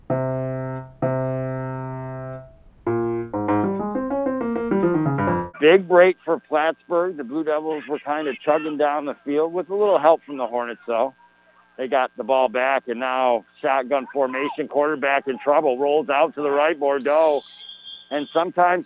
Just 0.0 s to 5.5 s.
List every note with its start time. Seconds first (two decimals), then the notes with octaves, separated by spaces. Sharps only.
0.10 C3
1.02 C3
2.87 A#2
3.34 G#2
3.48 G#2
3.64 G3
3.79 G#3
3.95 C4
4.10 C#4
4.26 C4
4.41 A#3
4.56 A#3
4.71 G3
4.83 F3
4.94 D#3
5.06 C#3
5.18 G2
5.27 F2